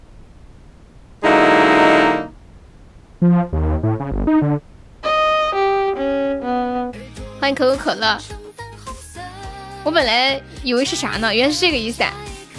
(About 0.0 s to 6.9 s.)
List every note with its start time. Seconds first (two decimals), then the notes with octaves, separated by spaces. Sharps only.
1.23 D3 F#3 G#3 A#3 D#4 E4
3.22 F3
3.53 D#2
3.83 A2
4.00 C#3
4.11 G1
4.27 D#4
4.42 D3
5.03 D#5
5.55 G4
5.96 C#4
6.42 B3